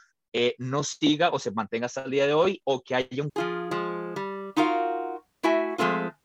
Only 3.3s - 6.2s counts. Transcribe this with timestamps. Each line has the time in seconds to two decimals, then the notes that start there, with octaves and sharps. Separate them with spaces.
3.36 F3 F4 G#4
3.71 F3 G#3
4.16 G3
4.56 D#4 F4 F#4 A#4 F5
5.43 A3 E4 F#4 E5 G#5
5.78 F3 G#3 A3 C4 F4